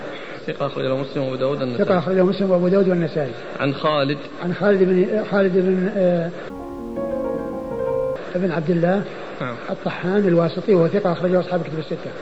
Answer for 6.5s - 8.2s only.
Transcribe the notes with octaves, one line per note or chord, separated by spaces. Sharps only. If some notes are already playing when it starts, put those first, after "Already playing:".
Already playing: G3 C#4 A#4
F4
A#3
E3 C#5
C#4 C5
A#4
E3 C5
G3
C#3 A#4
C5
C4 A#4